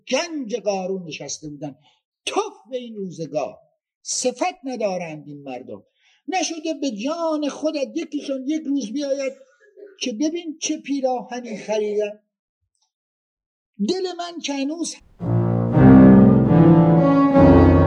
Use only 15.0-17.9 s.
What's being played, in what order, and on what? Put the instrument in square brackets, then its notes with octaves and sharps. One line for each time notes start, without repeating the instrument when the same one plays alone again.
[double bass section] A#1
C2 G#2 C3 D#3
A2
D3 E3 F3
C#4
B1 F2 D#3 C#4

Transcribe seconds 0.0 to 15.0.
گنج قارون نشسته بودن. توف به این روزگار. صفت ندارند این مردم. نشده به جان خودت یکیشون یک روز بیاید که ببین چه پیراهنی خریدم. دل من که هنوز